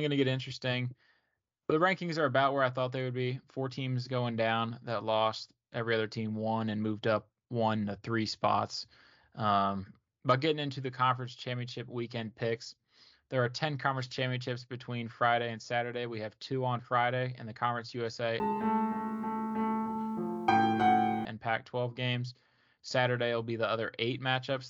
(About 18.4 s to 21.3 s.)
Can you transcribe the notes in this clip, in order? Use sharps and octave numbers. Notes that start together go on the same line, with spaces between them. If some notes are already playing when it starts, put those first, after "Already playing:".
Already playing: G#3 A5
A3
A3
A3
A3
A3
F3
A2 G5
A2 F#5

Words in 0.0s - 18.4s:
going to get interesting. The rankings are about where I thought they would be. Four teams going down that lost. Every other team won and moved up one to three spots. Um, but getting into the conference championship weekend picks, there are 10 conference championships between Friday and Saturday. We have two on Friday in the Conference USA